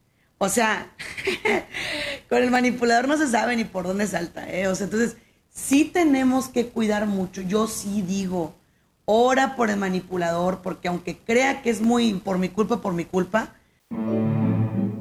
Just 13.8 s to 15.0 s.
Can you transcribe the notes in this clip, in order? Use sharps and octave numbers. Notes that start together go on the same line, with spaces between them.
A2 A#3
D#4 F#4 A4 D5
D3
F3 G#3 C4
A#2
G3 B3 E4 G#4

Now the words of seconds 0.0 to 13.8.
O sea, con el manipulador no se sabe ni por dónde salta, ¿eh? O sea, entonces sí tenemos que cuidar mucho. Yo sí digo, ora por el manipulador, porque aunque crea que es muy por mi culpa, por mi culpa,